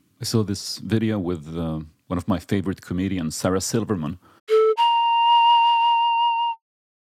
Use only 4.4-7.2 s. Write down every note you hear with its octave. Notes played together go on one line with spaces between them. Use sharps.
A4
A#5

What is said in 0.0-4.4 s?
I saw this video with uh, one of my favorite comedians, Sarah Silverman.